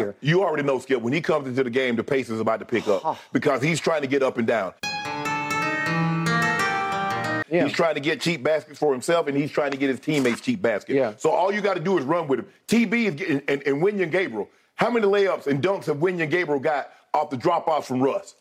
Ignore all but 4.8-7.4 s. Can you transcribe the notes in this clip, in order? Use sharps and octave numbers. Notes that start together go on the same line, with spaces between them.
G#5
D3
A4
A4
D#4
E3
A#3
A4
G4
G3
A#2
D#4